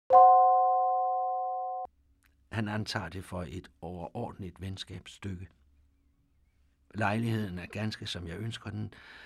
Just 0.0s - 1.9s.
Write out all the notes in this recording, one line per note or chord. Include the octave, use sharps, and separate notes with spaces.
C5 F#5 C6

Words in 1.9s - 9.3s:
Han antager det for et overordentligt venskabsstykke. Lejligheden er ganske som jeg ønsker den.